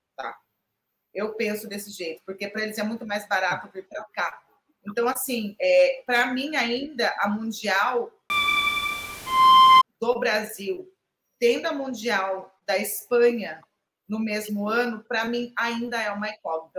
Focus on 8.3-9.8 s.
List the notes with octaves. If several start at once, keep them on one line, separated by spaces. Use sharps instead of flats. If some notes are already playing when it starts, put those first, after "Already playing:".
Already playing: D6
C6